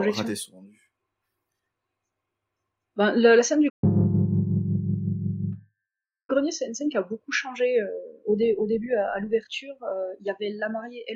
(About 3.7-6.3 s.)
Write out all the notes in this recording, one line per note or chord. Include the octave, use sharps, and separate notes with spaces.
G#2 D3 F3 G3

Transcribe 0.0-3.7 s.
projection. Ben, la, scène du